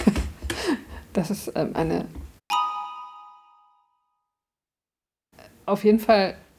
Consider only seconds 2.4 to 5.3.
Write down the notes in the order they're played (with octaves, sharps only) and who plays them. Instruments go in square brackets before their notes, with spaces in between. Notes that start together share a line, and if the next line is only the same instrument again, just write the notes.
[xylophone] G#5 A#5 B5 D#6